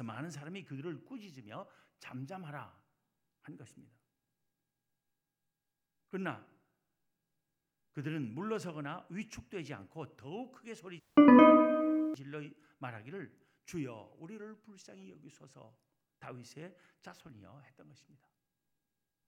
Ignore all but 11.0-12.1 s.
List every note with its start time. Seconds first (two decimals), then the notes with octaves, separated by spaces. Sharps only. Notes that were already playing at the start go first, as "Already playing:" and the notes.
11.17 D4
11.28 B3
11.39 D#4